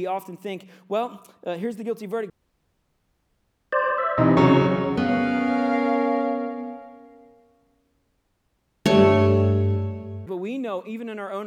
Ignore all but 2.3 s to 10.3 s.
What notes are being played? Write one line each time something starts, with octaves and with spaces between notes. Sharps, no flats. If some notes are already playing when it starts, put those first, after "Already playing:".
C5 D5
E5
C3 E3 D#4 D#5
C#3 F#3 C#4 C#6
B3 C#4 A#4 F5
G2 G3 A3 C#5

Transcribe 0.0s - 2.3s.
often think, well, uh, here's the guilty verdict,